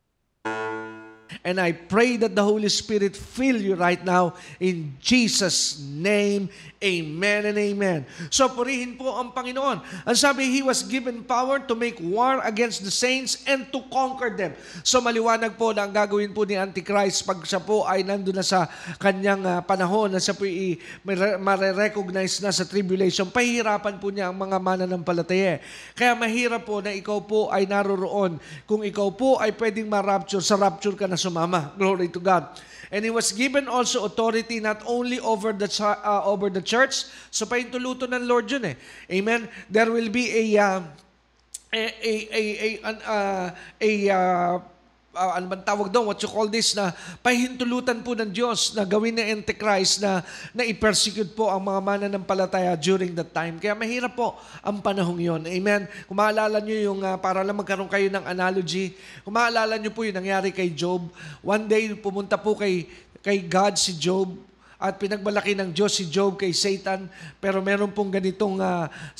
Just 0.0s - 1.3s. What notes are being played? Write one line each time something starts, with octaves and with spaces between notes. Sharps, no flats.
A2